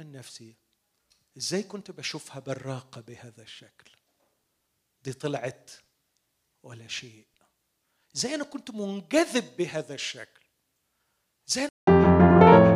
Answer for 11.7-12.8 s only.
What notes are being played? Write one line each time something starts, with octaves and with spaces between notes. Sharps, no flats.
F2 G4
F2
F2 F4
F4
F2 A4
A#4
A2 C#5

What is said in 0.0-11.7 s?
من نفسي إزاي كنت بشوفها براقة بهذا الشكل؟ دي طلعت ولا شيء؟ إزاي أنا كنت منجذب بهذا الشكل؟ إزاي